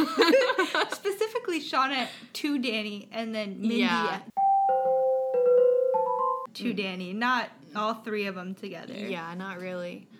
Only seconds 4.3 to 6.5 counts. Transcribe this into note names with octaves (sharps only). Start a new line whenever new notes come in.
G5
C5
C5
B4
B4
C5
A5
B5
C6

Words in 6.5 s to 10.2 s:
to Danny, not all three of them together. Yeah, not really.